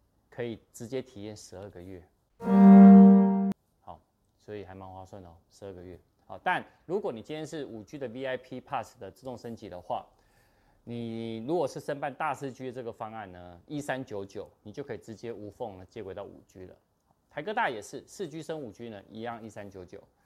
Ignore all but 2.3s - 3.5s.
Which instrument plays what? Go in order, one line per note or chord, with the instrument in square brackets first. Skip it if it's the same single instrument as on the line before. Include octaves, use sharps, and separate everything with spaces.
[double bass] G3 A#3